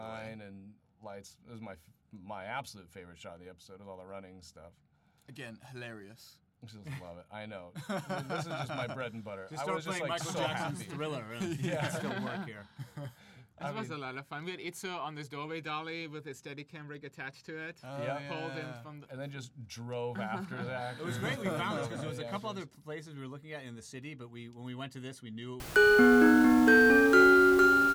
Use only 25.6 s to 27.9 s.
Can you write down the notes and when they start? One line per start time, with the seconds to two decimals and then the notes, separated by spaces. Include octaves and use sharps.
25.76 G#4 F#6
25.99 B3
26.22 D#4
26.44 B3
26.67 A4 G6
26.90 C#4
27.13 F#4 F6
27.35 C#4
27.59 G4 F6